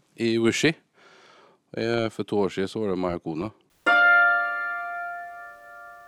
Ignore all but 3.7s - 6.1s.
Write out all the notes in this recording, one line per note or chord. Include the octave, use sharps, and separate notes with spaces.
D5 F5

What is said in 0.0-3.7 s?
i Wuxi. Eh, For to år siden så var det meg og kona,